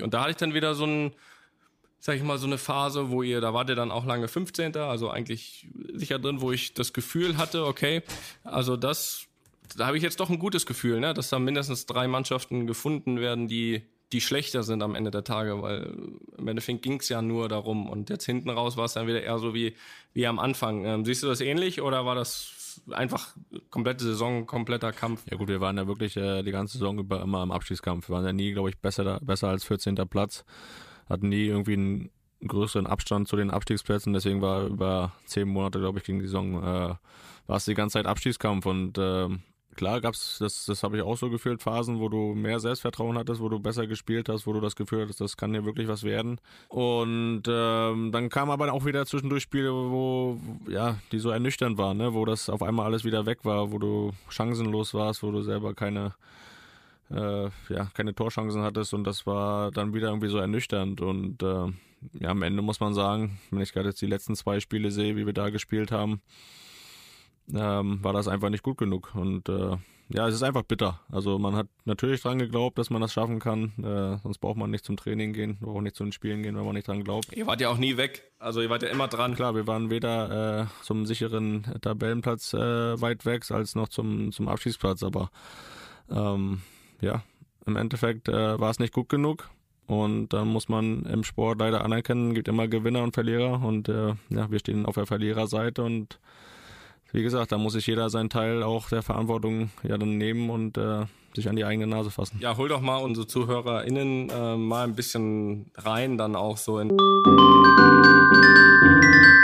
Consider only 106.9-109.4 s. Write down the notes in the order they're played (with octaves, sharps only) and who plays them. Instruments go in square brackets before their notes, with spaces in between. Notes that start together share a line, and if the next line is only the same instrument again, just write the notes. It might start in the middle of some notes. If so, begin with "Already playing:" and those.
Already playing: [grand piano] G3
[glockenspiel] D6
[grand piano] F#2 D3 G3 B3 [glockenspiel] D6
[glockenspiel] C6
C6
G6
[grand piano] F#2 D3 G3 B3 [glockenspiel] F#6
[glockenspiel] G6
[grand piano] F#2 D3 G3 B3 [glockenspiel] G6
[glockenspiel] A6
G6
[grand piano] F#1 E2 D3
[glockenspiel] B6
A6
G6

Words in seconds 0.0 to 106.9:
Und da hatte ich dann wieder so ein sag ich mal, so eine Phase, wo ihr, da wart ihr dann auch lange 15. Also eigentlich sicher drin, wo ich das Gefühl hatte, okay, also das, da habe ich jetzt doch ein gutes Gefühl, ne, dass da mindestens drei Mannschaften gefunden werden, die die schlechter sind am Ende der Tage, weil im Endeffekt ging es ja nur darum und jetzt hinten raus war es dann wieder eher so wie, wie am Anfang. Ähm, siehst du das ähnlich oder war das einfach komplette Saison, kompletter Kampf? Ja gut, wir waren ja wirklich äh, die ganze Saison über immer im Abstiegskampf. Wir waren ja nie, glaube ich, besser, besser als 14. Platz hatten nie irgendwie einen größeren Abstand zu den Abstiegsplätzen, deswegen war über zehn Monate, glaube ich, gegen die Saison, äh, war es die ganze Zeit Abstiegskampf. Und äh, klar gab's, das, das habe ich auch so gefühlt, Phasen, wo du mehr Selbstvertrauen hattest, wo du besser gespielt hast, wo du das Gefühl hattest, das kann hier wirklich was werden. Und ähm, dann kam aber auch wieder zwischendurch Spiele, wo, ja, die so ernüchternd waren, ne, wo das auf einmal alles wieder weg war, wo du chancenlos warst, wo du selber keine äh, ja, keine Torchancen hattest und das war dann wieder irgendwie so ernüchternd und äh, ja, am Ende muss man sagen, wenn ich gerade jetzt die letzten zwei Spiele sehe, wie wir da gespielt haben, ähm, war das einfach nicht gut genug und äh, ja, es ist einfach bitter. Also man hat natürlich dran geglaubt, dass man das schaffen kann, äh, sonst braucht man nicht zum Training gehen, braucht nicht zu den Spielen gehen, wenn man nicht dran glaubt. Ihr wart ja auch nie weg, also ihr wart ja immer dran. Klar, wir waren weder äh, zum sicheren Tabellenplatz äh, weit weg als noch zum zum Abschiedsplatz, aber ähm, ja, im Endeffekt äh, war es nicht gut genug. Und dann muss man im Sport leider anerkennen, gibt immer Gewinner und Verlierer und äh, ja, wir stehen auf der Verliererseite und wie gesagt, da muss sich jeder seinen Teil auch der Verantwortung ja dann nehmen und äh, sich an die eigene Nase fassen. Ja, hol doch mal unsere ZuhörerInnen äh, mal ein bisschen rein, dann auch so in